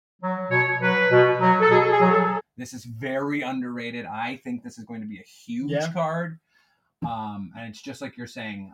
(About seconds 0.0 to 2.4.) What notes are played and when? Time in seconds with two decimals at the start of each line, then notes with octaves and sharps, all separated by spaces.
0.22 F#3
0.51 B2 C#5
0.81 F#3 B4
1.12 B2
1.41 F#3
1.60 A4
1.70 B2 G#4
1.91 G#4
2.01 F#3
2.11 A4